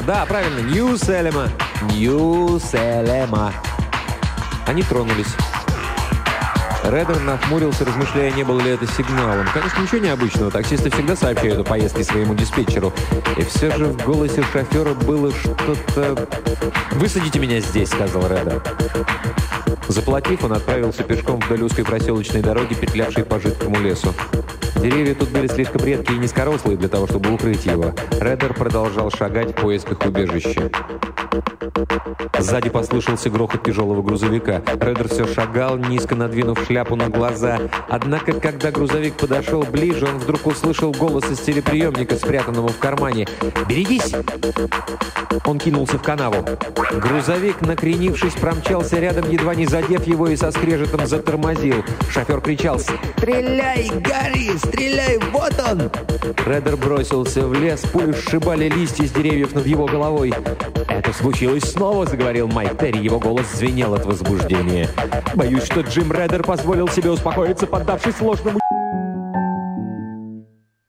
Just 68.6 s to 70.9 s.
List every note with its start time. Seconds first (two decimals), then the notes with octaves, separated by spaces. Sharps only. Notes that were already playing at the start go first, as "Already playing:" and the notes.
Already playing: F#5 G#5
68.71 G#3
68.92 F#3
69.14 F#3
69.34 F#3 G5 A5
69.56 F#3
69.77 A2
69.98 A2